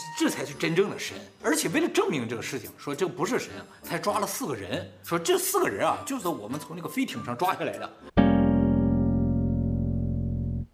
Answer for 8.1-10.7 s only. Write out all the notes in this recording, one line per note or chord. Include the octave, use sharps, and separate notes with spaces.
F1 G3 A#3 C#4